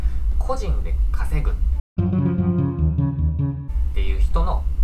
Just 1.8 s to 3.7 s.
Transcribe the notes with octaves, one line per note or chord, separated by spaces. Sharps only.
F#2 F3
F#3
C#3
F3
F#2 F3
C#3
D#2
C#3
D#2
C#3